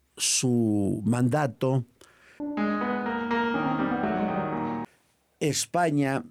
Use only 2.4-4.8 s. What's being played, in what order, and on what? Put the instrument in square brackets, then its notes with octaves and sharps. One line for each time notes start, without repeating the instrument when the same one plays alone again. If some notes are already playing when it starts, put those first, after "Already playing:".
Already playing: [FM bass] D4
[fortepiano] G#3
B3
A#3
A#3
[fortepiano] D#3 [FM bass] C#4
[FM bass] C4
[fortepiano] G3 [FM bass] C4
[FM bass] B3
[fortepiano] F#3 [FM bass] A3
[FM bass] G#3
[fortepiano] D#3
[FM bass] G3
[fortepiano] A#2